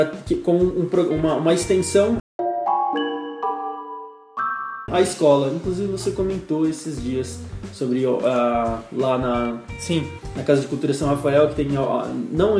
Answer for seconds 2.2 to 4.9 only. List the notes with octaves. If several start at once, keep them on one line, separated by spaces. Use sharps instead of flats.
F4 D5 F5
G5 G#5 B5 C#6
D4 A#4 G#6 F#7
A4 G5 B5 D6
C#6 D6 E6 G6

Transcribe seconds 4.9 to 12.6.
à escola. Inclusive você comentou esses dias sobre ah, lá na, Sim. na Casa de Cultura São Rafael, que tem, não